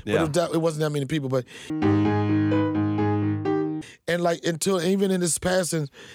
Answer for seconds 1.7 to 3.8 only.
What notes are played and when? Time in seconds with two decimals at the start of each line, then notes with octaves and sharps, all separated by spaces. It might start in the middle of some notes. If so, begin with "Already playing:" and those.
Already playing: D#3
1.82 G#2 G4
2.05 G#2 G#4
2.29 D#3
2.51 D#3 B4
2.75 G#2
2.98 G#2 G#4
3.22 D#3
3.45 D#3 G4